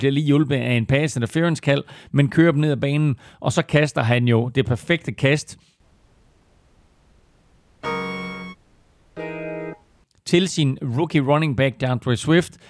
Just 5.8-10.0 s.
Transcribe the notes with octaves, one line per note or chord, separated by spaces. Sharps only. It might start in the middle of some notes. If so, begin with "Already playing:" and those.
C#2 F#3 A#4 C#6 D#6
E3 G#3 D#4 A#4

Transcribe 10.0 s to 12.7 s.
til sin rookie running back, DeAndre Swift,